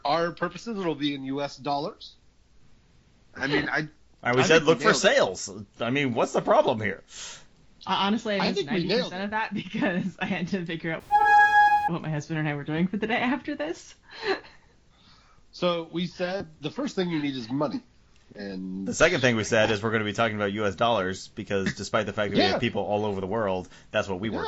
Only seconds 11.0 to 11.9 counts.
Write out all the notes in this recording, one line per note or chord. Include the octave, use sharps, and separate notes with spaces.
G#5
A4
G#5